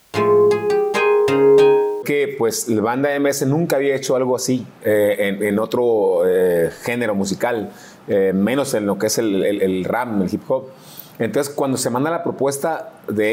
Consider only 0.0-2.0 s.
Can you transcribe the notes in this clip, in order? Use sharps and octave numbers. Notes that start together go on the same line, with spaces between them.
A2 F3 G#3 A3
G#4
G4
G#4 A#4 C5 D#5 G5 G#5
C#3 D#4 G#4 C5 A#5
D#4 G5 G#5